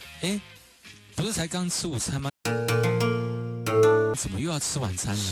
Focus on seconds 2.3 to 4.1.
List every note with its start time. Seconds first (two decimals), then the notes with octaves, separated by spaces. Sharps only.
2.45 A#2
2.68 A#2
2.83 F3
3.00 A#3
3.66 A2
3.83 D4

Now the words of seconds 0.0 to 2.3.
哎。不是才刚吃午餐吗？